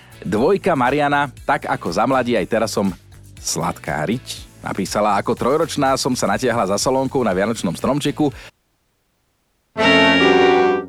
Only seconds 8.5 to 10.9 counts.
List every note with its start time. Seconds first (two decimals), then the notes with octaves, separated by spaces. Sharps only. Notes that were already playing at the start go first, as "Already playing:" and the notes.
9.78 F2 A3 C#4 A#4
10.21 G2 F#4 G4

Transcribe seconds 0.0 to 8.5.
Dvojka Mariana, tak ako za mladí, aj teraz som sladkáriť, Napísala, ako trojročná som sa natiahla za salónkou na Vianočnom stromčeku